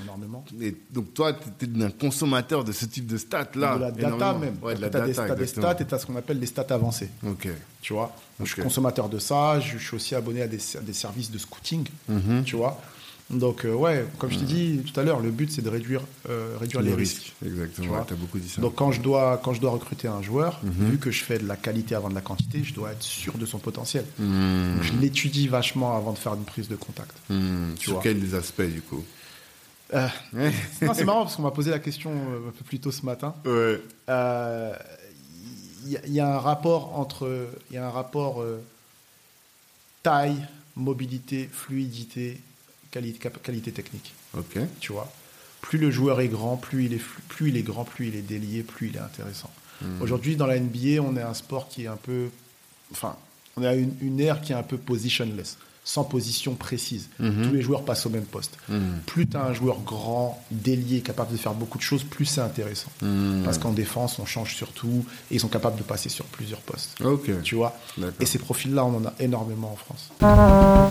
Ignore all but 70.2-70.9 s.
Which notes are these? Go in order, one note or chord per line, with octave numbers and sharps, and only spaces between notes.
G2 G#3
G#2
G2 G#3
D#3 G3
D#3
C#3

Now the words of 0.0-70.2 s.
Énormément. Et donc, toi, tu es un consommateur de ce type de stats-là. de la data énormément. même. Ouais, de la tu as des, stats et tu as ce qu'on appelle des stats avancées. Ok. Tu vois? Donc, Je suis consommateur de ça. Je, suis aussi abonné à des, à des services de scouting. Mhm. Tu vois? Donc, euh, ouais, comme je t'ai dit tout à l'heure, le but, c'est de réduire, euh, réduire les, Les risques. risques. Exactement. Tu T'as beaucoup dit ça. Donc, quand je, dois, quand je dois recruter un joueur, Mhm. vu que je fais de la qualité avant de la quantité, je dois être sûr de son potentiel. Hmm. Donc, je l'étudie vachement avant de faire une prise de contact. Hmm. Tu Sur quels aspects, du coup? Euh, c'est marrant parce qu'on m'a posé la question euh, un peu plus tôt ce matin. Ouais. Euh, Il y, a- il y a un rapport entre, il y a un rapport euh, taille, mobilité, fluidité, quali- qualité technique. Ok. Tu vois, plus le joueur est grand, plus il est plus il est grand, plus il est délié, plus il est intéressant. Aujourd'hui, dans la NBA, on est un sport qui est un peu, enfin, on a une, une ère qui est un peu positionless, sans position précise. Mhm. Tous les joueurs passent au même poste. Mhm. Plus tu as un joueur grand, délié, capable de faire beaucoup de choses, plus c'est intéressant. Parce qu'en défense, on change surtout et ils sont capables de passer sur plusieurs postes. Tu vois. Et ces profils-là, on en a énormément en France.